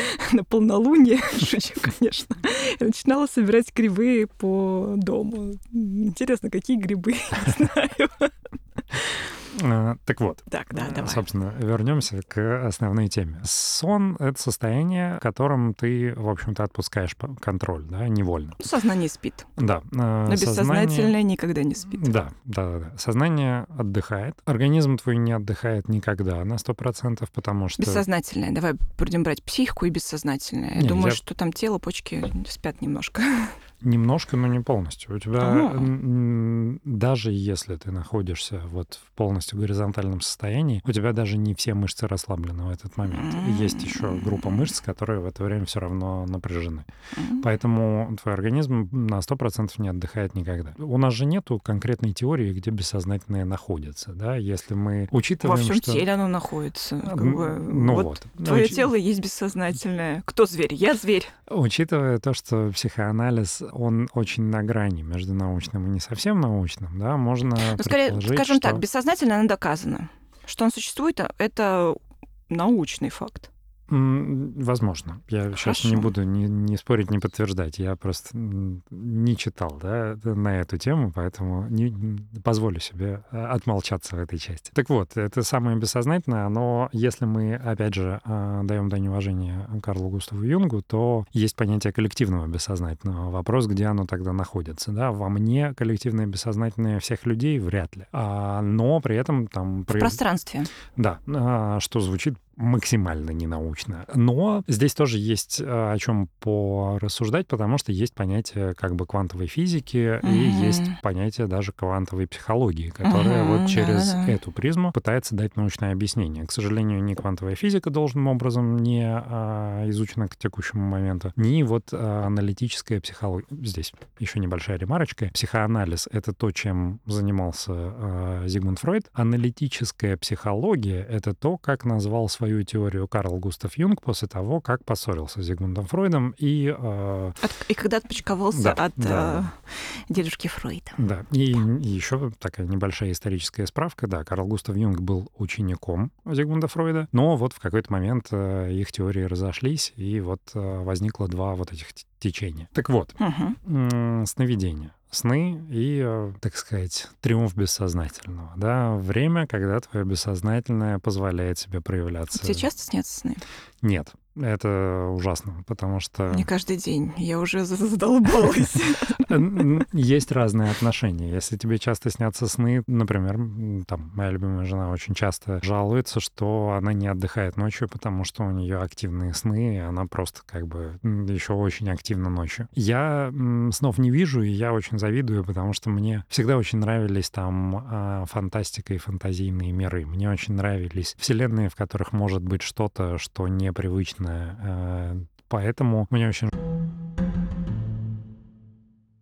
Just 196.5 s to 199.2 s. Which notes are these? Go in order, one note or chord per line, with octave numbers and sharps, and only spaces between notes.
E3
F3
F3
F3
A2